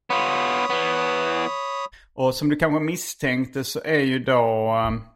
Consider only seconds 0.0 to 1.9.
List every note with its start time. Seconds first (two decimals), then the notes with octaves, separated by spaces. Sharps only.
0.10 B3 F4 C#5 B5 D#6
0.70 E3 B3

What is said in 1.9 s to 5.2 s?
och som du kanske misstänkte så är ju då